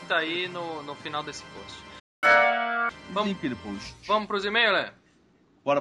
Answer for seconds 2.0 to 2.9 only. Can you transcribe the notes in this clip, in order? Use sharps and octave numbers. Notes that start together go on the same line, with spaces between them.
A#3 D5 E5 F#5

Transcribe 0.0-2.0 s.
tá aí no, no final desse post.